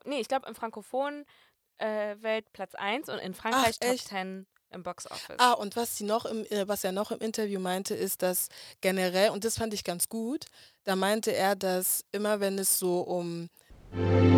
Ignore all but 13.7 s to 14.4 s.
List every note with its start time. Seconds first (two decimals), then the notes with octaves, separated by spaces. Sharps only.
13.90 G2 F3 C4 A4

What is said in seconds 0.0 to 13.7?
Nee, ich glaube im frankophonen äh, Welt Platz 1 und in Frankreich Top echt? 10 im Box Office. Ah, und was sie noch im, äh, was er noch im Interview meinte, ist, dass generell, und das fand ich ganz gut, da meinte er, dass immer wenn es so um